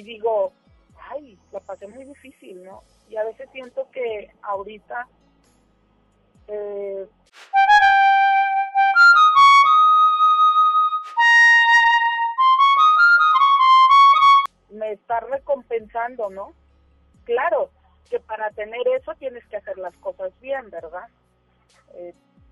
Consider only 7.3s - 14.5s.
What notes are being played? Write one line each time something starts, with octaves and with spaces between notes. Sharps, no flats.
G5
G#5
G5
G5
F6
D#6
C#6
D#6
A#5
C6
C#6
D#6
F6
D#6
C6
C#6
C6
C#6
D#6
C#6